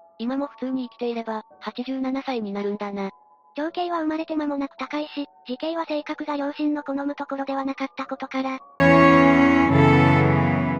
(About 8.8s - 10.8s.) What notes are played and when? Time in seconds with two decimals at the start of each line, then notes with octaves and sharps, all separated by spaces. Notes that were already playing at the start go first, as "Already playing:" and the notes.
Already playing: E2 E3 C#4 C#5
9.71 F#2 C#3 E3 B3 A4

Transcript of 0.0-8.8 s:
今も普通に生きていれば、87歳になるんだな。長兄は生まれて間もなく高いし、時系は性格が両親の好むところではなかったことから、